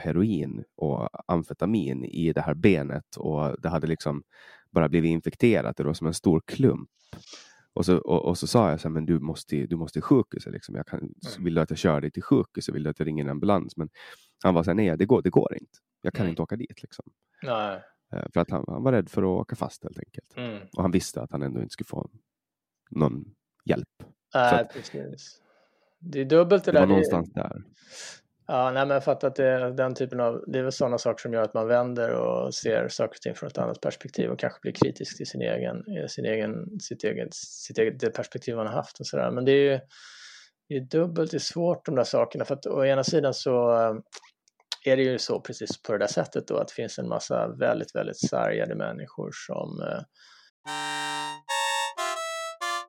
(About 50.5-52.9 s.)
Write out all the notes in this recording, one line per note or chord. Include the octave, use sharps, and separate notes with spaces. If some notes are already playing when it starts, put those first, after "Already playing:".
D3 G5 A#5
C#5 A5 A#5
F4 G4 E5
E5
F4 D5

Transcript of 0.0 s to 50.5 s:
heroin och amfetamin i det här benet och det hade liksom bara blivit infekterat. Det var som en stor klump. Och så, och, och, så sa jag så här, men du måste, du måste till sjukhuset. Liksom. Jag kan, mm. Vill du att jag kör dig till sjukhuset? Vill du att jag ringer en ambulans? Men han var så här, nej det går, det går inte. Jag kan mm. inte åka dit. Liksom. Nej. Eh, för att han, han, var rädd för att åka fast helt enkelt. Mm. Och han visste att han ändå inte skulle få någon hjälp. Nej, att, precis. Det är dubbelt det, det där. Var någonstans där. Ja, nej, men jag fattar att det är den typen av, det är väl sådana saker som gör att man vänder och ser saker och ting från ett annat perspektiv och kanske blir kritisk till sin egen, sin egen, sitt eget, sitt eget det perspektiv man har haft och sådär. Men det är ju det är dubbelt, det är svårt de där sakerna för att å ena sidan så eh, är det ju så precis på det där sättet då att det finns en massa väldigt, väldigt sargade människor som eh,